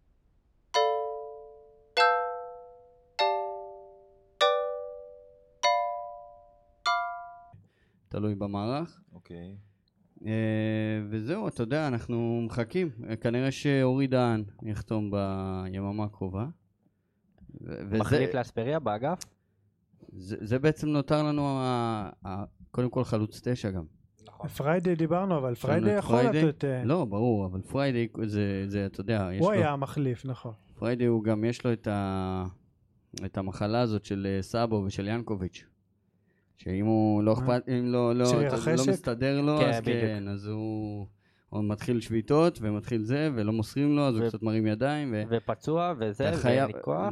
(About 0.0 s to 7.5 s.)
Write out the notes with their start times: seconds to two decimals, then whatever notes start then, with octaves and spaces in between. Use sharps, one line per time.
0.74 A4 D5 F5 B5
1.97 B4 F5 A5 E6 G6
3.19 G4 D5 F5 A5
4.41 B4 D5 G5 D6
5.63 D5 F5 B5
6.86 F5 B5 D6 F6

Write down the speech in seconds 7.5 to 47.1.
ותלוי במערך. אוקיי. אה, וזהו, אתה יודע, אנחנו מחכים. אה, כנראה שאורי דהן יחתום ביממה הקרובה. ו- וזה מחליף לאספריה באגף? זה, זה בעצם נותר לנו, ה, ה, קודם כל חלוץ תשע גם. נכון. פריידי דיברנו, אבל פריידי יכול פריידי? לתת... אה, לא, ברור, אבל פריידי זה, זה, אתה יודע, יש הוא לו... היה המחליף, נכון. פריידי הוא גם, יש לו את, ה... את המחלה הזאת של אה, סאבו ושל ינקוביץ'. שאם הוא לא אכפת, אם לא, לא? לא מסתדר לו, כן, אז בדיוק. כן, אז הוא, הוא מתחיל שביתות ומתחיל זה, ולא מוסרים לו, אז הוא ו- קצת מרים ידיים. ו... ופצוע וזה, ואין לי כוח.